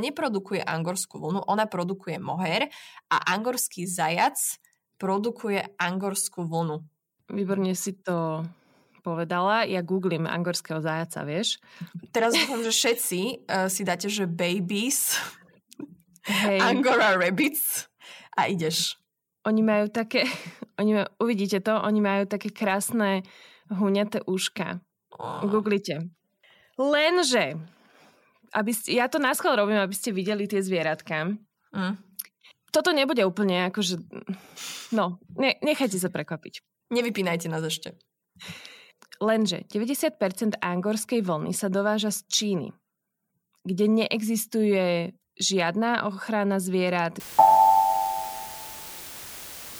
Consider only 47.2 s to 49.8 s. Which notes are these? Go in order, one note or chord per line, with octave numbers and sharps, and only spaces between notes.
E5 G5 A5